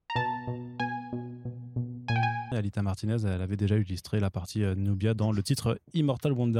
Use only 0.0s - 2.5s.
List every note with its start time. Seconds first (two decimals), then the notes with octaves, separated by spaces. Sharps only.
0.10 A#5
0.16 B2 A5
0.47 B2
0.80 B2 G#5
1.13 B2
1.45 B2
1.76 B2
2.08 A#2 G#5
2.16 G5
2.23 G#5